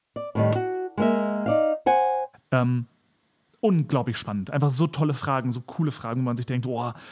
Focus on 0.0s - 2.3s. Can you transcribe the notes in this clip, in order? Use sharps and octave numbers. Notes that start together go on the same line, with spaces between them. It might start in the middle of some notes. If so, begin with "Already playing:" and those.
D5
A2 D#3 G3
F#4
G#3 A#3 E5
D#4 D5 F5
C5 F#5 G#5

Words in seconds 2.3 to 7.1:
Ähm, unglaublich spannend. Einfach so tolle Fragen, so coole Fragen, wo man sich denkt, boah,